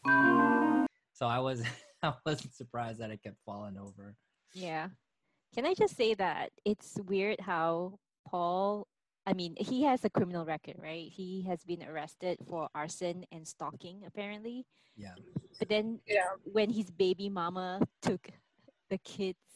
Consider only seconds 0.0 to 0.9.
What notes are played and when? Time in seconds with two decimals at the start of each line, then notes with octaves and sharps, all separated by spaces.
0.05 C3 C#4 B5 G6
0.23 A#3 F4
0.38 D4
0.60 D#4
0.72 C4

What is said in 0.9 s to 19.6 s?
so I was I wasn't surprised that it kept falling over. Yeah. Can I just say that it's weird how Paul, I mean, he has a criminal record, right? He has been arrested for arson and stalking, apparently. Yeah, But then yeah. when his baby mama took the kids,